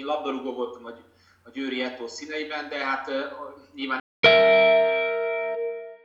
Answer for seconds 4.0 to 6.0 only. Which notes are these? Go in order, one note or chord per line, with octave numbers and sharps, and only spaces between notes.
A#4 E5